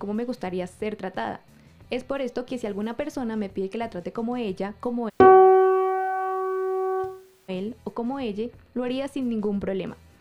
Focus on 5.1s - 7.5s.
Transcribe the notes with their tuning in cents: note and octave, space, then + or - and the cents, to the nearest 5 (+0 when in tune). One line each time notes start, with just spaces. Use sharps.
F#4 +35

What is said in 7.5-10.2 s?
él o como ella, lo haría sin ningún problema.